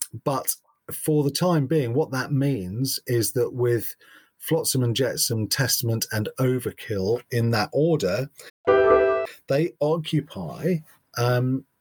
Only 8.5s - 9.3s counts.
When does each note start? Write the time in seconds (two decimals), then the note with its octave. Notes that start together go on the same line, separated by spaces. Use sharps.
8.67 G4 B4 E5
8.84 A4
8.90 G4 B4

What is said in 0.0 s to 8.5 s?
but for the time being, what that means is that with Flotsam and Jetsam, Testament, and Overkill in that order,